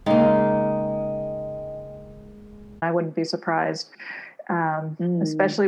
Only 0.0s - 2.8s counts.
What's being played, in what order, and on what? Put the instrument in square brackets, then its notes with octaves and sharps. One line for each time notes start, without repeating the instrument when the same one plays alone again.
[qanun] C#3 D#4 F5 [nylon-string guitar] G#3 A#3 [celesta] D#5 G5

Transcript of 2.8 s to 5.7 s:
I wouldn't be surprised um, mm. especially